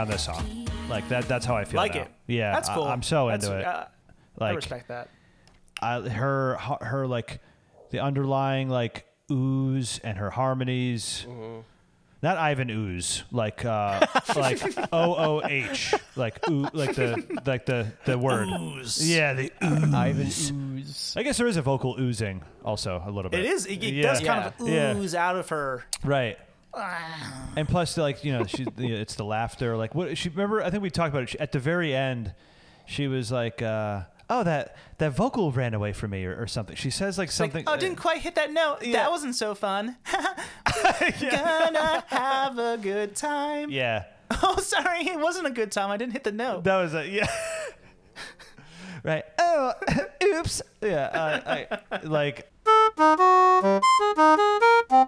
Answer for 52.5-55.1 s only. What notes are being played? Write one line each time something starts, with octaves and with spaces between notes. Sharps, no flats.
A4
D#4
F#4
G3
C6
G#4
D#4
G#4
A#4
C4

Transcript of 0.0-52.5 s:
on this song. Like that. That's how I feel. Like now. it. Yeah, that's cool. I'm so That's- into it. uh, I respect that. I, her her like the underlying like ooze and her harmonies. Not Ivan ooze, like uh, like O O H, like ooh, like the like the the word. Ooze. Yeah, the ooze. Ivan Ooze. I guess there is a vocal oozing also a little bit. It is. It, it Yeah. does kind of Yeah. ooze out of her. Right. And plus, like you know, she you know, it's the laughter. Like what she remember? I think we talked about it. She, at the very end, she was like, uh, "Oh, that that vocal ran away from me," or, or something. She says like something. oh, didn't quite hit that note. Yeah. That wasn't so fun. Gonna have a good time. yeah, Oh, sorry, it wasn't a good time. I didn't hit the note. that was a yeah. right. Oh, oops. Yeah. I, I like.